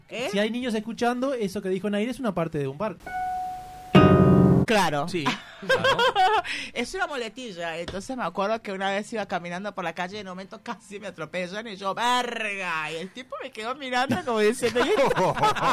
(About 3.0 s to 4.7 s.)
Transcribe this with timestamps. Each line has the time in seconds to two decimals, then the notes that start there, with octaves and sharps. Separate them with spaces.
3.06 F#5
3.95 G1 C2 F2 F#3 D#4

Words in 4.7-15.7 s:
Claro. Sí, claro. es una muletilla. Entonces me acuerdo que una vez iba caminando por la calle y en un momento casi me atropellan y yo, verga. Y el tipo me quedó mirando como diciendo,